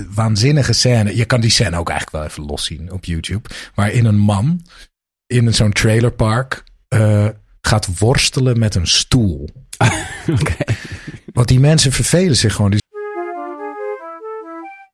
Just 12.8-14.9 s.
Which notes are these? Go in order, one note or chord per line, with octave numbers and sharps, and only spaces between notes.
G#4
F4
D4
G#4
C5
E4
A4
E4
G5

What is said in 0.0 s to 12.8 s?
waanzinnige scène. Je kan die scène ook eigenlijk wel even los zien op YouTube. Waarin een man in zo'n trailerpark uh, gaat worstelen met een stoel. okay. Want die mensen vervelen zich gewoon. Die